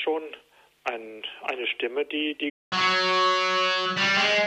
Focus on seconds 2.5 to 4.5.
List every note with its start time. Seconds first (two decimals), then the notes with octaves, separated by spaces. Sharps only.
2.72 F#3
3.97 G3
4.17 G#3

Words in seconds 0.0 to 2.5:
schon ein, eine Stimme, die, die